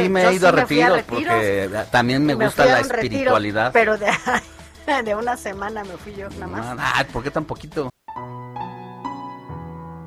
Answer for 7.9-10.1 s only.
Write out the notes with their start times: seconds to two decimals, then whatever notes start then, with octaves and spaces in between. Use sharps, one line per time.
8.08 A5
8.16 B2 B5
8.56 G#5
8.60 F#3 A5
9.05 C#4 B5
9.49 E2